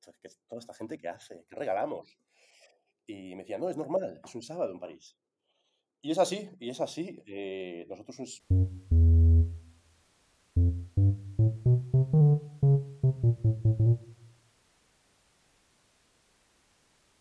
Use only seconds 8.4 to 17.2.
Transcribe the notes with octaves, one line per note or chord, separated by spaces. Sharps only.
F#2
E2
F2
G2
A2
B2
C3
D#3
D3
C#3
C3
A#2
A2
A2
A2
A#2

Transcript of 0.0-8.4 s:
¿qué, ¿toda esta gente qué hace? ¿Qué regalamos? Y me decía, no, es normal, es un sábado en París. Y es así, y es así. Eh, nosotros es